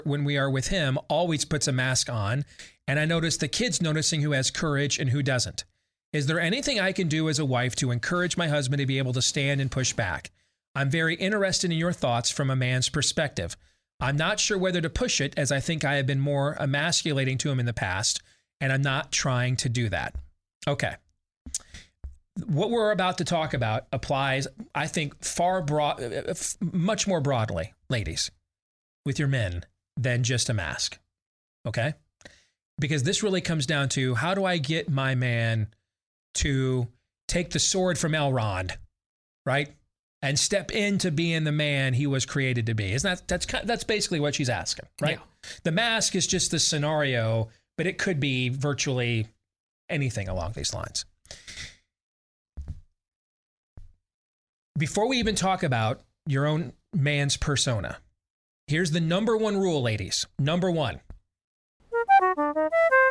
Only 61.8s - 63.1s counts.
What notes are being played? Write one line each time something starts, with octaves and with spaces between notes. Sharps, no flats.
A#4
G5
F#4
D4
D#4
E5
C5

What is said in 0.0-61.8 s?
when we are with him, always puts a mask on, and I notice the kids noticing who has courage and who doesn't. Is there anything I can do as a wife to encourage my husband to be able to stand and push back? I'm very interested in your thoughts from a man's perspective. I'm not sure whether to push it, as I think I have been more emasculating to him in the past, and I'm not trying to do that. Okay. What we're about to talk about applies, I think, far broad, uh, uh, much more broadly, ladies with your men than just a mask. Okay? Because this really comes down to how do I get my man to take the sword from Elrond, right? And step into being the man he was created to be. Isn't that that's that's basically what she's asking, right? Yeah. The mask is just the scenario, but it could be virtually anything along these lines. Before we even talk about your own man's persona, Here's the number one rule, ladies. Number one.